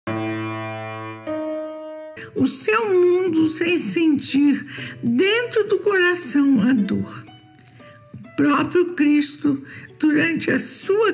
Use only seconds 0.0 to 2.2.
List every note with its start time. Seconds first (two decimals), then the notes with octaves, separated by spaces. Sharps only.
0.07 A2
1.27 D#4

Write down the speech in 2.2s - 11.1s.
o seu mundo sem sentir dentro do coração a dor. O próprio Cristo, durante a sua